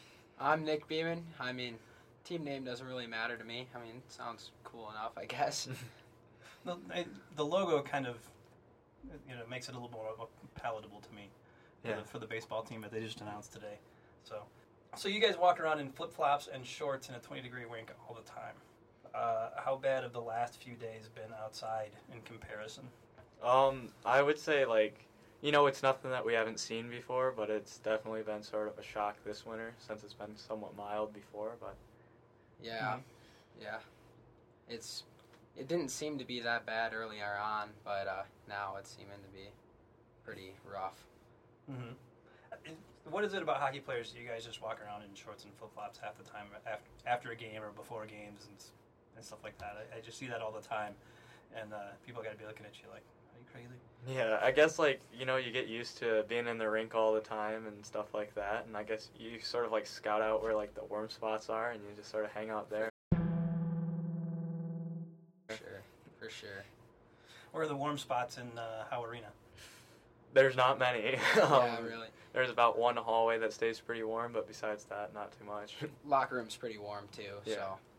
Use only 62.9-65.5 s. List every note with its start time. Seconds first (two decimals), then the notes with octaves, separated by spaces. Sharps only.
63.12 E3 F#3 G3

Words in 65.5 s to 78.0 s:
For sure, for sure. Where are the warm spots in uh, Howe Arena? There's not many. yeah, Um, really. There's about one hallway that stays pretty warm, but besides that, not too much. Locker room's pretty warm too, Yeah. so